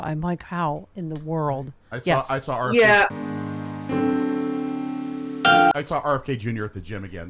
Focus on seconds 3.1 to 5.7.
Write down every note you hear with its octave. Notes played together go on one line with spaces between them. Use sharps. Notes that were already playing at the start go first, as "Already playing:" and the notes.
Already playing: G#2 D#3 G#3 B3 D4
D3 F#3 A3 C4
D3 F3 A3 F5 G5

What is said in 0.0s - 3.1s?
I'm like, how in the world? I saw Yes. I saw RFK, Yeah.